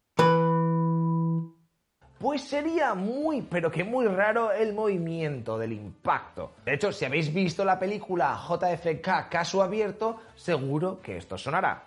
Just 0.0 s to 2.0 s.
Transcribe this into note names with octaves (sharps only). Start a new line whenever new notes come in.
E3 B4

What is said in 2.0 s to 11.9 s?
pues sería muy, pero que muy raro el movimiento del impacto. De hecho, si habéis visto la película JFK Caso Abierto, seguro que esto sonará.